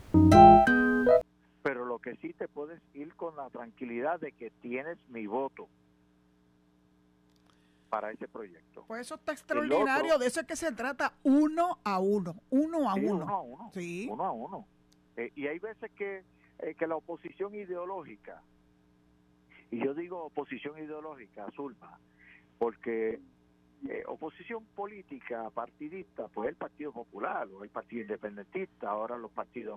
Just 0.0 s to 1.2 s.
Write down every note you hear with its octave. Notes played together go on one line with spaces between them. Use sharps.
F#2 F3 D#4
A1 G#3 F4 E5 G5
G#3 B3 G6
B4 D#5 E5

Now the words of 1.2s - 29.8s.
pero lo que sí te puedes ir con la tranquilidad de que tienes mi voto para ese proyecto. Pues eso está extraordinario, de eso es que se trata uno a uno, uno a uno. Uno a uno, sí. uno a uno. Eh, y hay veces que, eh, que la oposición ideológica, y yo digo oposición ideológica, Zulma, porque eh, oposición política partidista, pues el Partido Popular o el Partido Independentista, ahora los partidos